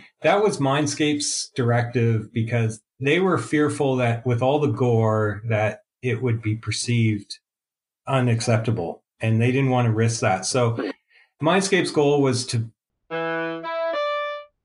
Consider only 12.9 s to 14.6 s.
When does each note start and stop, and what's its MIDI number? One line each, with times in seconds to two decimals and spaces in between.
13.11 13.56 52
13.63 13.93 64
13.93 14.39 74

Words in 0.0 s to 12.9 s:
That was Mindscape's directive because they were fearful that with all the gore that it would be perceived unacceptable and they didn't want to risk that. So Mindscape's goal was to